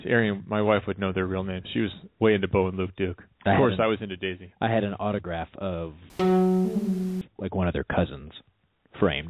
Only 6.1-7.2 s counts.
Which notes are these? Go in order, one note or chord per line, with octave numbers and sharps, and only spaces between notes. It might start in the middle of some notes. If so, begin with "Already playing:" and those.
F#3
A3
G3
F#3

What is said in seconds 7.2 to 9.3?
like one of their cousins framed.